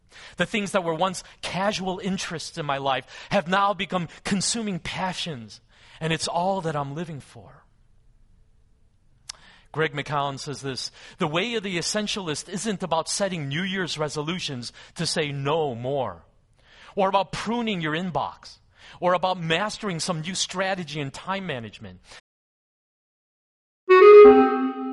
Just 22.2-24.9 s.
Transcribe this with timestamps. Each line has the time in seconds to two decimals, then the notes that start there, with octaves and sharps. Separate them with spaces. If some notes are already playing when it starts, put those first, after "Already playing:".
23.90 F#4
24.01 G#4
24.13 G#4
24.24 C4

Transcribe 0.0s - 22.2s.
The things that were once casual interests in my life have now become consuming passions, and it's all that I'm living for. Greg McKeown says this The way of the essentialist isn't about setting New Year's resolutions to say no more, or about pruning your inbox, or about mastering some new strategy in time management.